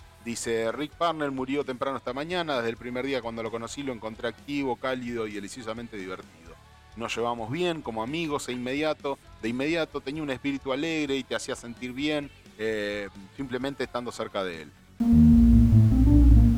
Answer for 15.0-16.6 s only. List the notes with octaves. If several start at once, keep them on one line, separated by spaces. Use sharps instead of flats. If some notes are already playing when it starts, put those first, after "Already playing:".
Already playing: A#3
D#2
A#1
A2
A2
A#1 C4
A#1 D4
C#4
A2
A#3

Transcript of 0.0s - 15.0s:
Dice, Rick Parnell murió temprano esta mañana, desde el primer día cuando lo conocí lo encontré activo, cálido y deliciosamente divertido. Nos llevamos bien como amigos e inmediato, de inmediato tenía un espíritu alegre y te hacía sentir bien eh, simplemente estando cerca de él.